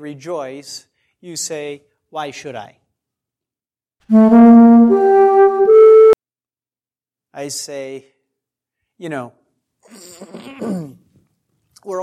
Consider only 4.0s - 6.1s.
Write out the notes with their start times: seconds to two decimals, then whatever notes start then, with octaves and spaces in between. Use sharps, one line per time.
4.11 A3
4.30 A#3
4.89 G4
5.66 A4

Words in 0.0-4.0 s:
rejoice, you say, why should I?